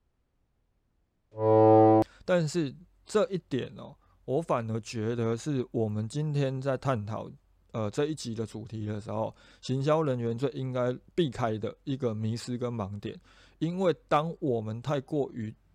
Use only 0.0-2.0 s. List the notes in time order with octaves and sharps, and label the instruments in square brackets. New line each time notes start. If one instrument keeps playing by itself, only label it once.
[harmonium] A2